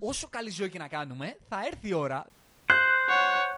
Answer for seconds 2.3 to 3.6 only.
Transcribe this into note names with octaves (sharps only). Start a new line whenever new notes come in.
C5 F#6
C#5 F#5